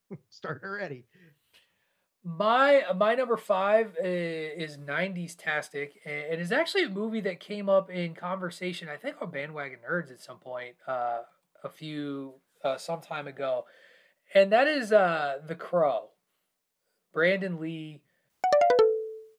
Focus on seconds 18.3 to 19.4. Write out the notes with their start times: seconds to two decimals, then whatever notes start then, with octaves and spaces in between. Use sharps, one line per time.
18.44 F#5
18.53 D5
18.61 F5
18.70 B4
18.79 A4